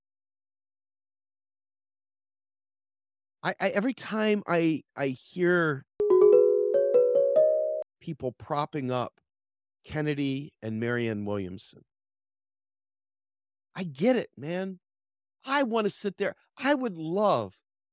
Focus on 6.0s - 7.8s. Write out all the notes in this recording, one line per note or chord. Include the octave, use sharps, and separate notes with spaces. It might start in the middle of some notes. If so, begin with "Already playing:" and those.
Already playing: G#4
F#4
G#4
B4
C#5
B4
C#5
D#5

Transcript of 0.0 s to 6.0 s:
I, I every time I I hear